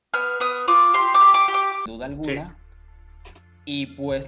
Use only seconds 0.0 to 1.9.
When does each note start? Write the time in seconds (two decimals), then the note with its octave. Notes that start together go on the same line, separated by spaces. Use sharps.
0.14 B3 F6
0.40 B3 D#6
0.68 F4 D6
0.94 G4 C6
1.14 D6
1.21 G4
1.34 D6
1.48 G4
1.54 D6